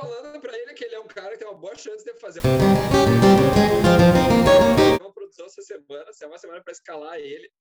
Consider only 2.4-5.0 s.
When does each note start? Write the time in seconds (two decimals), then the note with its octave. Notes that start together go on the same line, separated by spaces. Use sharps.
2.44 C3
2.60 D#3 G3
2.75 G#3
2.91 C#4 G4
3.07 A#2
3.22 G3 C4 G4
3.38 C#3
3.53 G#3 C4
3.69 A#2
3.84 F3 C4 F4
3.99 F3
4.15 C4 D#4
4.30 A#3
4.46 D#4 G4 C#5
4.61 A#3
4.78 D#4 G4 C5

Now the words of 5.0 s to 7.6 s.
uma produção essa semana, se é uma semana para escalar ele.